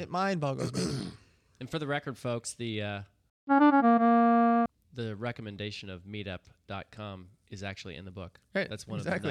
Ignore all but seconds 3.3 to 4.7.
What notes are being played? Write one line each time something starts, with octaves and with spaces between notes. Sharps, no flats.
C#4
D4
C#4
A#3
A#3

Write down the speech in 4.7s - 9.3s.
the recommendation of meetup.com is actually in the book. Right, That's one exactly.